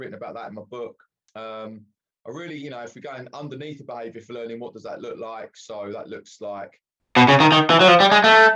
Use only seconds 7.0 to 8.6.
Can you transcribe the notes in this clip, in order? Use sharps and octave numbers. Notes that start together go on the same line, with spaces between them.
B2
C#3
D#3
D#3
E3
F#3
F3
G3
G#3
A3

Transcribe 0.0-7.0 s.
written about that in my book. Um, I really, you know, if we're going underneath the behaviour for learning, what does that look like? So that looks like